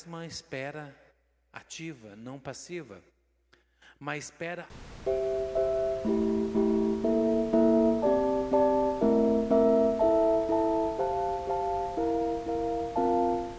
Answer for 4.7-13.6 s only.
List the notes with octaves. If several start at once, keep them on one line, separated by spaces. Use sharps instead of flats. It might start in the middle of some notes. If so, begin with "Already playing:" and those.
G4 C5 E5
G4 C5 E5
A3 E4 G4
A3 E4 G4
A#3 E4 A4 E5
A#3 E4 A4 E5
C4 G4 D5 A5
C4 G4 D5 A5
A3 C4 E4 A#4 E5
A3 C4 E4 A#4 E5
E4 A4 E5 A5
E4 A4 E5 A5
G4 C5 F5 A5
G4 C5 F5 A5
E4 A#4 F5
E4 A#4 F5
C4 F4 A#4 F5 A5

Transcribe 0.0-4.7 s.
uma espera ativa, não passiva, mas espera